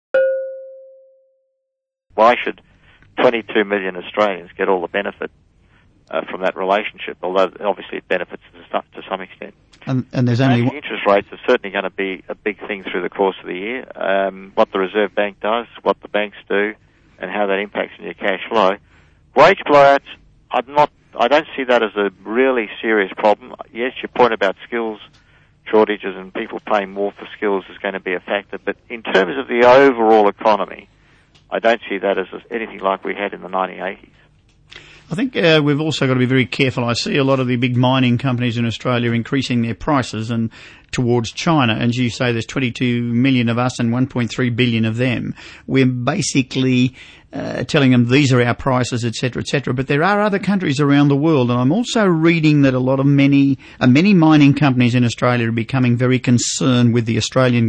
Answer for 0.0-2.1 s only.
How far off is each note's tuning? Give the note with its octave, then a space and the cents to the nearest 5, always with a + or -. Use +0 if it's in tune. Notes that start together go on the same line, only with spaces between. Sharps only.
C5 +25